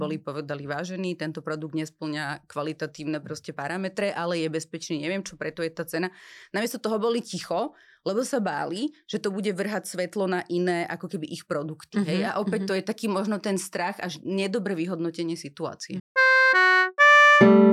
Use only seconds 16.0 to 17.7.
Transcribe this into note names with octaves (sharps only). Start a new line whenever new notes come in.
C5
F#4
D5
G3 A3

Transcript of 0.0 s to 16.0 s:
boli povedali vážený, tento produkt nesplňa kvalitatívne proste parametre, ale je bezpečný, neviem čo, preto je tá cena. Namiesto toho boli ticho, lebo sa báli, že to bude vrhať svetlo na iné ako keby ich produkty. Mm-hmm. Hej? A opäť mm-hmm. to je taký možno ten strach až nedobre vyhodnotenie situácie.